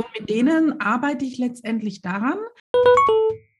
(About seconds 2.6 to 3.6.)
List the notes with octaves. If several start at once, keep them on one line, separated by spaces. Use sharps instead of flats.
B4
B4
C#6
A4